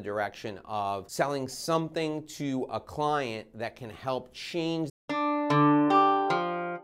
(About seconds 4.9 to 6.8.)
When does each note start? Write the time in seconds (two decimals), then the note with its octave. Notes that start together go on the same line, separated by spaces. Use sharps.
5.09 D4
5.50 D3
5.90 G4
6.30 F3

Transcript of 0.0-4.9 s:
direction of selling something to a client that can help change